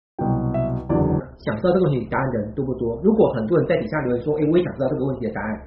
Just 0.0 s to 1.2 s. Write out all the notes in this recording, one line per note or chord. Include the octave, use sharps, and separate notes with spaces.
C2 B2 F#3 G5
E5
F#1 E2 D3 F#3 D5